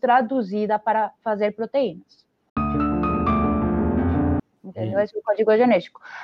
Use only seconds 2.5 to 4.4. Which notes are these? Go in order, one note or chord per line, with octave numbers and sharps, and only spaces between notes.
D2 D#6
D3
E6
F3
D#6
E1
D2 D6
D3
F3
E1
F2
D3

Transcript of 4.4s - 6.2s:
Entendeu? Hum. Esse é o código genético.